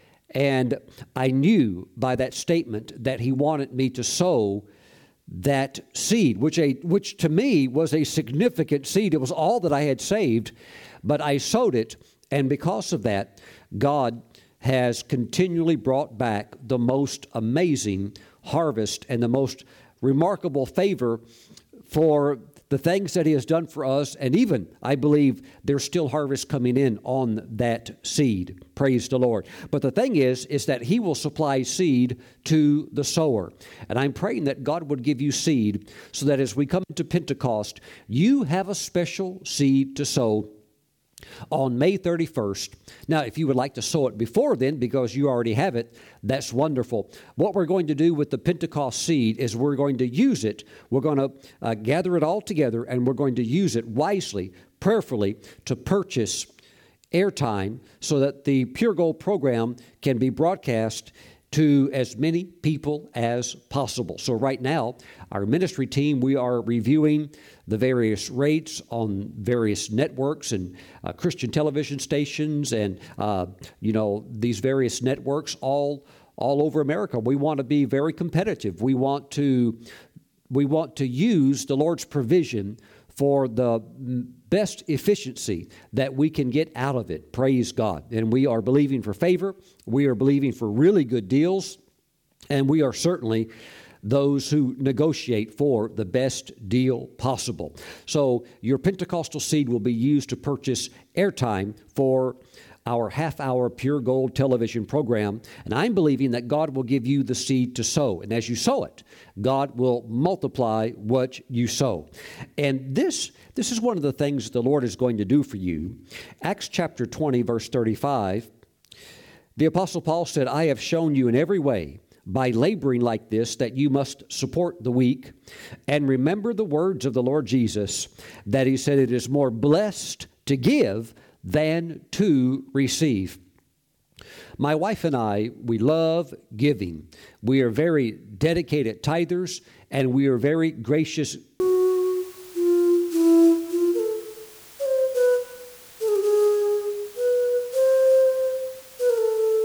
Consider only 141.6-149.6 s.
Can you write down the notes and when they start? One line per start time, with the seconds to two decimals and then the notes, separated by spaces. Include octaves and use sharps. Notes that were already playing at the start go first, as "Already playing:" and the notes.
Already playing: F#4
142.55 F4
143.12 E4
143.71 F4
143.95 A#4
144.00 A4
144.80 C#5
144.86 C5
145.14 B4
146.01 A4
146.08 G#4
146.16 G4
146.23 G#4
147.17 B4
147.74 C5
149.00 B4
149.10 A#4
149.18 A4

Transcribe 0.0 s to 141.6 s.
And I knew by that statement that he wanted me to sow that seed, which, a, which to me was a significant seed. It was all that I had saved, but I sowed it. And because of that, God has continually brought back the most amazing harvest and the most remarkable favor for the things that He has done for us, and even, I believe, there's still harvest coming in on that seed. Praise the Lord. But the thing is, is that He will supply seed to the sower. And I'm praying that God would give you seed so that as we come to Pentecost, you have a special seed to sow on May 31st. Now, if you would like to sow it before then, because you already have it, that's wonderful. What we're going to do with the Pentecost seed is we're going to use it. We're going to uh, gather it all together and we're going to use it wisely, prayerfully, to purchase airtime so that the Pure Gold program can be broadcast to as many people as possible. So, right now, our ministry team, we are reviewing the various rates on various networks and uh, Christian television stations and, uh, you know, these various networks all, all over America. We want to be very competitive. We want to, we want to use the Lord's provision for the best efficiency that we can get out of it. Praise God. And we are believing for favor. We are believing for really good deals. And we are certainly those who negotiate for the best deal possible. So, your Pentecostal seed will be used to purchase airtime for our half hour pure gold television program. And I'm believing that God will give you the seed to sow. And as you sow it, God will multiply what you sow. And this, this is one of the things the Lord is going to do for you. Acts chapter 20, verse 35. The Apostle Paul said, I have shown you in every way by laboring like this that you must support the weak and remember the words of the Lord Jesus that he said it is more blessed to give than to receive. My wife and I, we love giving. We are very dedicated tithers and we are very gracious